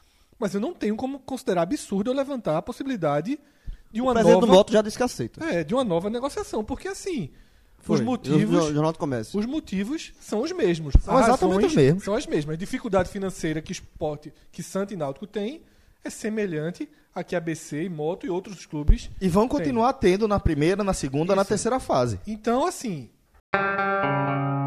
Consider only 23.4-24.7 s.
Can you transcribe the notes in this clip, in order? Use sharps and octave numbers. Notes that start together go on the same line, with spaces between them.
G3
G3
C#3
C#3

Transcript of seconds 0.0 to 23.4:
mas eu não tenho como considerar absurdo eu levantar a possibilidade de O uma presidente nova. do Moto já disse que aceita. É, de uma nova negociação. Porque assim, Foi. os motivos. O Jornal do Comércio. Os motivos são os mesmos. São exatamente os mesmos. São as mesmas. A dificuldade financeira que esporte, que Santa e Náutico tem é semelhante a que ABC e Moto e outros clubes. E vão continuar tendo na primeira, na segunda, na Isso. terceira fase. Então, assim,